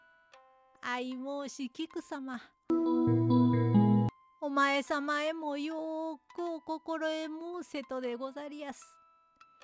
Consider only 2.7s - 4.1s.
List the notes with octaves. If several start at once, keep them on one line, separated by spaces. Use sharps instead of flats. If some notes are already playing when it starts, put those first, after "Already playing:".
Already playing: B3 E4
B3
A#2
B3
A#2
G#3